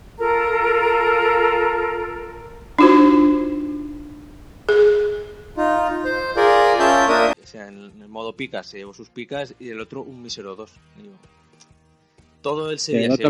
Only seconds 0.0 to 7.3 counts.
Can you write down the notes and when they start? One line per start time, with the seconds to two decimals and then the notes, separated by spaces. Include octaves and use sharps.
0.19 F4 A4 A#4 A#5
2.79 D4 D#4 F4 F#4 C5
4.69 G#4
5.57 D#4 F4
6.05 C5
6.36 F4 G#4 A#4 D5
6.79 C#4 F4 E5 A5 G6
7.09 A#3 D4 A#4 E5 D#6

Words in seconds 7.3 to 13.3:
o sea, en el modo picas se llevo sus picas y el otro un mísero dos. Digo, todo el Sevilla ¿El otro